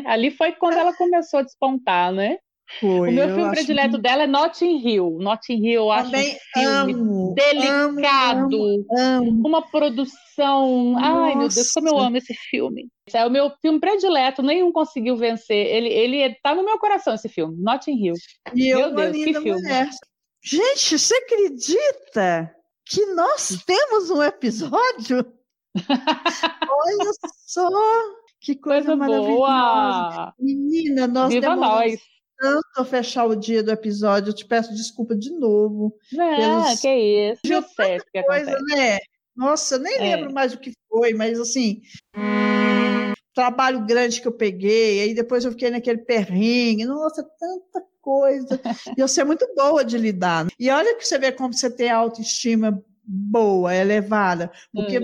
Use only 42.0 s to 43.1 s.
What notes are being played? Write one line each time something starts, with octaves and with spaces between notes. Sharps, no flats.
G#3 B3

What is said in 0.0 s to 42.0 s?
Ali foi quando ela começou a despontar, né? Foi, o meu filme predileto que... dela é Notting Hill. Notting Hill, eu acho um filme amo, delicado, amo, amo, uma produção. Nossa. Ai, meu Deus, como eu amo esse filme. Esse é o meu filme predileto, nenhum conseguiu vencer. Ele, ele tá no meu coração, esse filme, Notting Hill. E meu Deus, que filme. Mulher. Gente, você acredita que nós temos um episódio? Olha só! Que coisa, coisa maravilhosa. Boa. Menina, nós Viva nós tanto fechar o dia do episódio. Eu te peço desculpa de novo. Não, pelos... que isso. Deu certo que coisa, acontece. né? Nossa, nem é. lembro mais o que foi, mas assim,